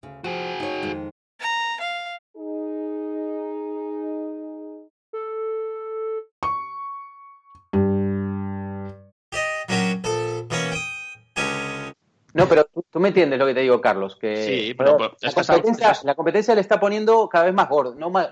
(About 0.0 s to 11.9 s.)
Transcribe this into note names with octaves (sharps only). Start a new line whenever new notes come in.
D2 C#3
F3 F#4 G#4
D#4 C#5
F2 D#3 G#3
A#5
F5
D#4 G#4
A4
C#6
G2
G4 D5 D#5
F#3 A#3 C#4 D4 F#4 G4
A#1 A4 A5
B2 E3 A#3 C#4 C#5
G5 D#6
C#2 D3 G#3 C#4 G4 G#5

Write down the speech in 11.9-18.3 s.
No, pero tú, tú me entiendes lo que te digo, Carlos, que Sí, pero- pero la, es que competencia, la competencia le está poniendo cada vez más gordos, no más,